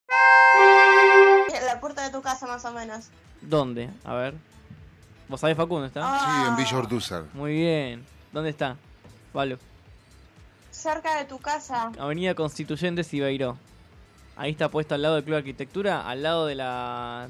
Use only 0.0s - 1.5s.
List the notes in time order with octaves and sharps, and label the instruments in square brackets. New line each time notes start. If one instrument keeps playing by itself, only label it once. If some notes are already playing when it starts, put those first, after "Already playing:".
[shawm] C5 [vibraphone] G5 A#5
[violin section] G4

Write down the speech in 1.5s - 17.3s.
en la puerta de tu casa más o menos. ¿Dónde? A ver. ¿Vos sabés, Facundo, está? Ah. Sí, en Villa Ortúzar. Muy bien. ¿Dónde está? Valo. Cerca de tu casa. Avenida Constituyentes y Beiró. Ahí está puesto al lado del Club de Arquitectura, al lado de la,